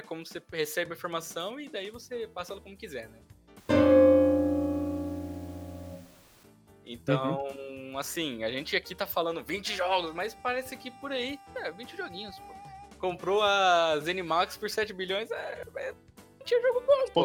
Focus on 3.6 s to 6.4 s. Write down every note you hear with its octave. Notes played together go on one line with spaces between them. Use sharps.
F2 C#4 D4 C5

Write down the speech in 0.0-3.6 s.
Como você recebe a informação e daí você passa ela como quiser, né?